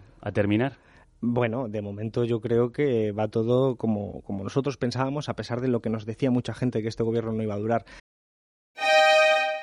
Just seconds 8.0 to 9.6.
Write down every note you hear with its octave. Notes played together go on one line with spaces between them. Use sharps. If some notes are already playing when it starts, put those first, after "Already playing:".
D#5 G5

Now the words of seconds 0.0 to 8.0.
a terminar? Bueno, de momento yo creo que va todo como, como nosotros pensábamos, a pesar de lo que nos decía mucha gente que este gobierno no iba a durar.